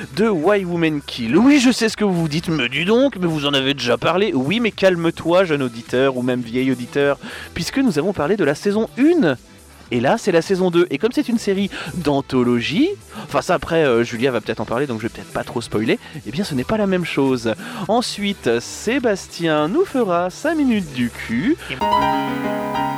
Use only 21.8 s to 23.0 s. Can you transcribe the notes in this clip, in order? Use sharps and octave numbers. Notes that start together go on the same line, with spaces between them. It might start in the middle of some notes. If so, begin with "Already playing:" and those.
G#3 A#5
C#3 B5
G5 A#5
C#3
B3
G#3
C#3
C#3 G5 A#5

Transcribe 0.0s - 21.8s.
de Why Women Kill. Oui, je sais ce que vous vous dites, me dis donc, mais vous en avez déjà parlé. Oui, mais calme-toi, jeune auditeur ou même vieil auditeur, puisque nous avons parlé de la saison 1. Et là, c'est la saison 2. Et comme c'est une série d'anthologie, enfin ça après, euh, Julia va peut-être en parler, donc je vais peut-être pas trop spoiler, eh bien ce n'est pas la même chose. Ensuite, Sébastien nous fera 5 minutes du cul.